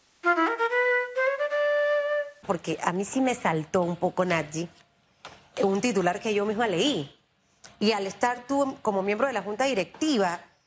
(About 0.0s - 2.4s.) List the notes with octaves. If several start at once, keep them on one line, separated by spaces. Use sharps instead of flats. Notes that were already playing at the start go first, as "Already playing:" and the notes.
F4
E4
A#4
A#4
B4
C5
C#5
D5
D5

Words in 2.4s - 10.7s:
porque a mí sí me saltó un poco, Nadji, un titular que yo misma leí. Y al estar tú como miembro de la Junta Directiva,